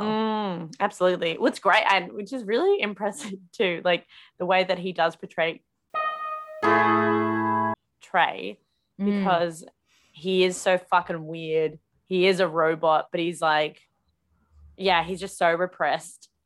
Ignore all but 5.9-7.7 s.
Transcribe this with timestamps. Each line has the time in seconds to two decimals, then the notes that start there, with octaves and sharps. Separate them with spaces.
5.94 D#5
6.62 A2 A3 E4 G#4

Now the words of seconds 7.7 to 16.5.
Trey Mm. because he is so fucking weird. He is a robot, but he's like, yeah, he's just so repressed